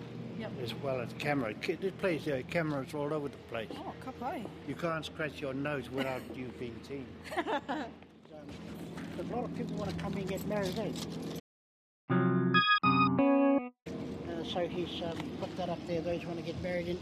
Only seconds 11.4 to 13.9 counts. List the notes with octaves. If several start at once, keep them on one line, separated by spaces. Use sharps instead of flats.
C3 F3 F#3
D#6 G#6
F#2 C3 D#6
B3 C#4